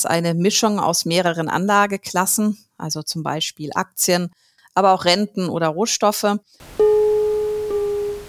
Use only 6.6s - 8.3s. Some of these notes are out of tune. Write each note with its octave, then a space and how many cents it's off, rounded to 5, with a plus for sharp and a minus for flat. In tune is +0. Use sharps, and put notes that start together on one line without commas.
G#4 +35
G#4 -20